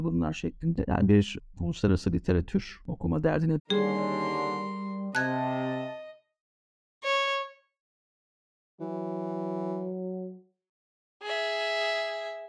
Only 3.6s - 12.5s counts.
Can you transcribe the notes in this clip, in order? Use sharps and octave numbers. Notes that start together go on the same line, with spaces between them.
D#2 D3 G3 C#4 G#4 A#4 C6
C3 D#5 A5 F#6 G#6
C#5
E3 F#3
G#4 E5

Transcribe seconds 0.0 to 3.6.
bunlar şeklinde. Yani bir uluslararası literatür okuma derdine